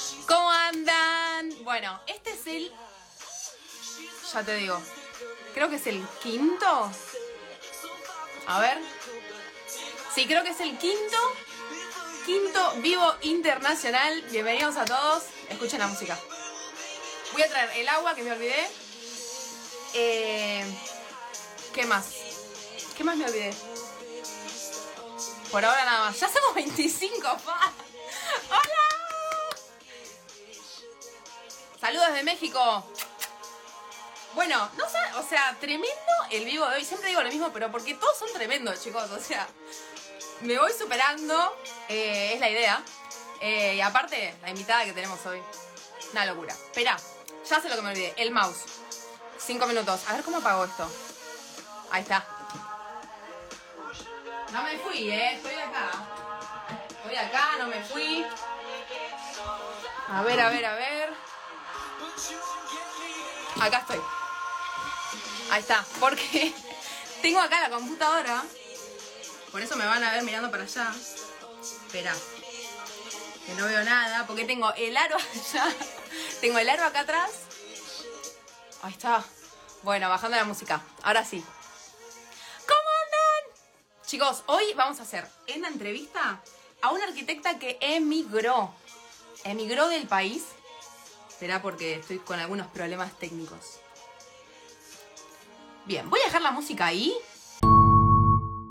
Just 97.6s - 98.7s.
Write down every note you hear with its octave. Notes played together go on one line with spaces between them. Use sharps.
G1 A2 C#6